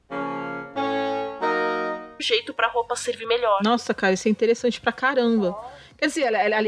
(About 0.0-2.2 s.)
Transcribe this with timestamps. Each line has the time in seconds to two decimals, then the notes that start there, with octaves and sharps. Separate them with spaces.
0.11 C#3 F3 A#3 C#4
0.76 A2 A3 C#4
1.41 F#3 A#3 D#4 A#4 D#5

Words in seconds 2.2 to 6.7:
jeito para a roupa servir melhor. Nossa, cara, isso é interessante pra caramba. Quer dizer, ela, ela,